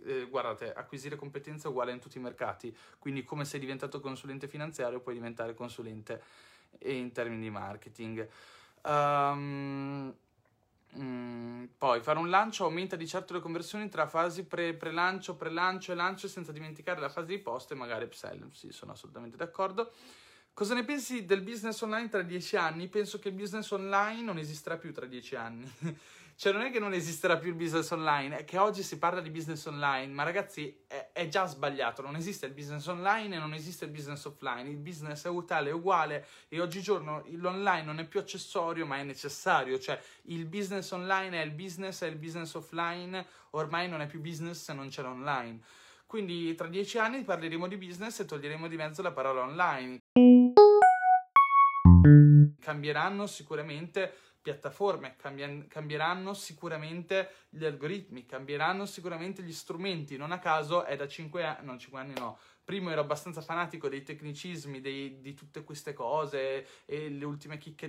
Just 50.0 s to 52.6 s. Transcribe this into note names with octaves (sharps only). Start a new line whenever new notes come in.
B3
G#4
F#5
C#6
F2
D3